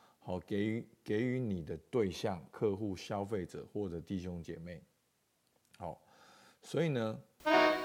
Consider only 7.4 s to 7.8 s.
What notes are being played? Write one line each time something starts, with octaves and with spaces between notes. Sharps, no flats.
D#4 E4 F#4